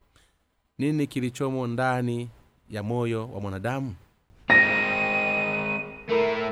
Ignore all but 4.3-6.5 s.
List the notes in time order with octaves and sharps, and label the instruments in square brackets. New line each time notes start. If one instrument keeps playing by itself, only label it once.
[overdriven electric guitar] G#3 C4 [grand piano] A#6 [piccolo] D#7
[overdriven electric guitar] A3 E4 [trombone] A#4